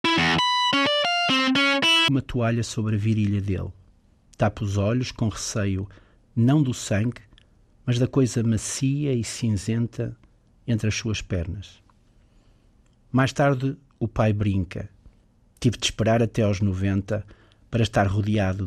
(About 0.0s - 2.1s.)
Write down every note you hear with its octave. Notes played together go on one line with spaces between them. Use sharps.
E4
E2
B5
C#4
D5
F5
C4
C#4
E4